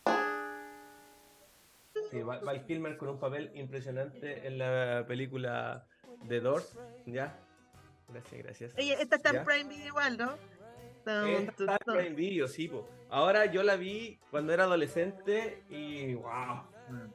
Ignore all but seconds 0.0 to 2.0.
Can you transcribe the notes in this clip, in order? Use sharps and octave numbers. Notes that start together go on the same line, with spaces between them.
D4 G#4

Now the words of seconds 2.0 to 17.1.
Sí, Val Kilmer con un papel impresionante en la película The Doors, ¿ya? Gracias, gracias. Oye, esta está en Prime Video igual, ¿no? Está sí, po. Ahora yo la vi cuando era adolescente y wow.